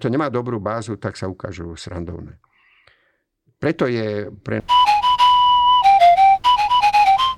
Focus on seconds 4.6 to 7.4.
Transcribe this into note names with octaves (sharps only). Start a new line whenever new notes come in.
B5
G#5
B5
B5
G5
F5
G5
B5
G#5
B5
G#5
G#5
G5
C6